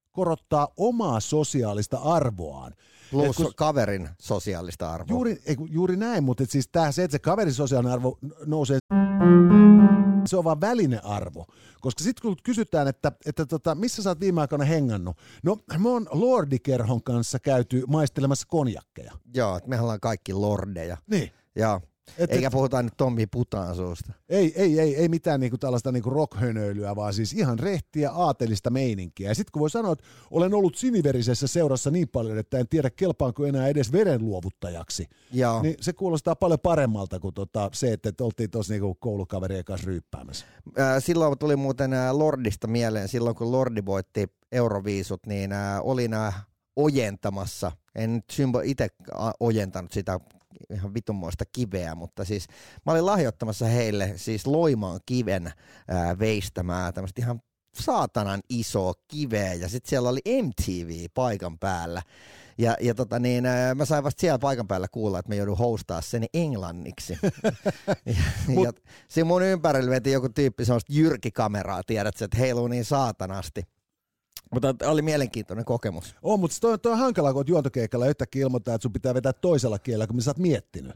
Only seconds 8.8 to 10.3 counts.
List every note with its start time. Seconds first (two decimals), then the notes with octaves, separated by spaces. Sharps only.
8.91 G3
9.20 F3
9.50 G#3
9.79 G3